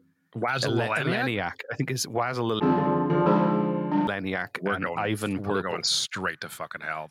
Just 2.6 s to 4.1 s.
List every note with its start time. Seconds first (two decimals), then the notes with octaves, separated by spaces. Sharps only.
2.61 D3 F3 G3 C4 D#4 G#4
2.77 D3 F3
3.10 D3 F3
3.26 G#3 D#4 G#4 C5
3.92 G3 D4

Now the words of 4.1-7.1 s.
We're and going, Ivan we're going straight to fucking hell.